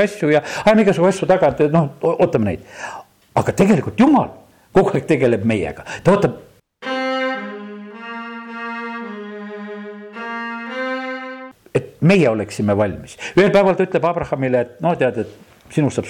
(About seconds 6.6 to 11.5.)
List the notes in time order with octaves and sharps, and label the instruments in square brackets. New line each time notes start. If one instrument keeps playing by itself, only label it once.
[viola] C4
G#3
A#3
A#3
G#3
A#3
C4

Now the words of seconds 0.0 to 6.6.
asju ja ajame igasugu asju taga, et noh, ootame neid. aga tegelikult jumal kogu aeg tegeleb meiega, ta ootab,